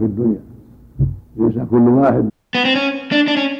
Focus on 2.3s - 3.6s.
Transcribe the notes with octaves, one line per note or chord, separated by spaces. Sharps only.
B3
C4
C#4
D4
D4
C#4